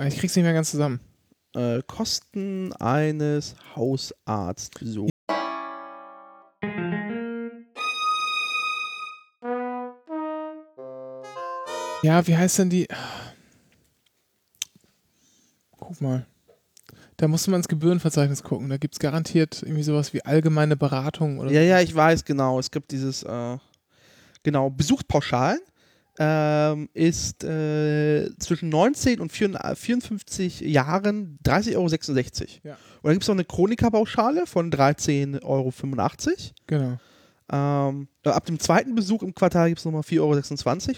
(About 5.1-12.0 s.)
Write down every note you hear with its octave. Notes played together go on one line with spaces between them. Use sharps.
G3 C#4 E4
G#3
F3
G#3
A#3
D#6
B3
D#4
C3
G#4
F4 C5
F2 A#4 B4 D#5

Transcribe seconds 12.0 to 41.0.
Ja, wie heißt denn die? Guck mal. Da musst du mal ins Gebührenverzeichnis gucken. Da gibt es garantiert irgendwie sowas wie allgemeine Beratung oder Ja, ja, ich weiß, genau. Es gibt dieses, äh, genau, Besuchspauschalen ähm, ist äh, zwischen 19 und 54 Jahren 30,66 Euro. Ja. Und dann gibt es noch eine Chronikapauschale von 13,85 Euro. Genau. Ähm, ab dem zweiten Besuch im Quartal gibt es nochmal 4,26 Euro.